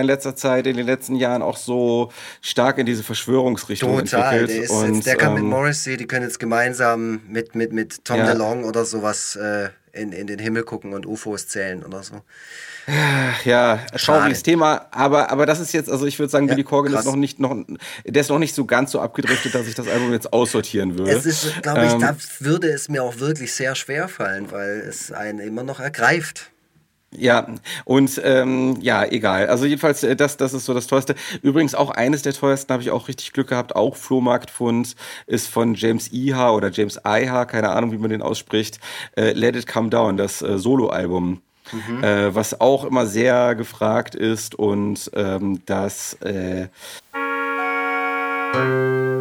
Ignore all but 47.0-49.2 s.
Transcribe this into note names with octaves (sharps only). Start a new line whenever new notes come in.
C#4 A#4
F#5
C3 C5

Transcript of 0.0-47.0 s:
in letzter Zeit, in den letzten Jahren auch so stark in diese Verschwörungsrichtung Total. entwickelt. Der, ist und, jetzt, der kann ähm, mit Morrissey, die können jetzt gemeinsam mit, mit, mit Tom ja. DeLong oder sowas äh, in, in den Himmel gucken und UFOs zählen oder so. Ja, trauriges Thema, aber, aber das ist jetzt, also ich würde sagen, ja, Billy Corgan krass. ist noch nicht, noch, der ist noch nicht so ganz so abgedriftet, dass ich das Album jetzt aussortieren würde. Es ist, glaube ich, ähm, da würde es mir auch wirklich sehr schwer fallen, weil es einen immer noch ergreift. Ja, und ähm, ja, egal. Also jedenfalls, äh, das, das ist so das Teuerste. Übrigens auch eines der teuersten, habe ich auch richtig Glück gehabt, auch Flohmarktfund, ist von James Iha oder James Iha, keine Ahnung, wie man den ausspricht, äh, Let It Come Down, das äh, Soloalbum. Mhm. Äh, was auch immer sehr gefragt ist und ähm, das äh,